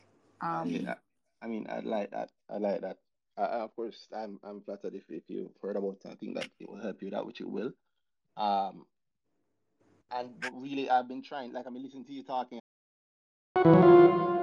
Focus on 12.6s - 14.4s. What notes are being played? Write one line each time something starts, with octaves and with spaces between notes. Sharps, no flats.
F#4
E3
F#3
F4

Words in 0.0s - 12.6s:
Um, yeah, I mean, I like that. I like that. Of course, I'm I'm flattered if, if you heard about. I think that it will help you that which it will. Um, and really, I've been trying. Like I've been listening to you talking.